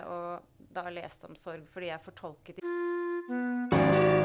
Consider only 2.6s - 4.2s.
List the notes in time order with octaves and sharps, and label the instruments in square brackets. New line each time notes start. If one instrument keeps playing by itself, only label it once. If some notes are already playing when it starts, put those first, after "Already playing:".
[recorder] F4
B3
[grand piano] G#1 [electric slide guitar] F3 C#4 F#4 [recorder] D5
[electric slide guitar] F#4 G4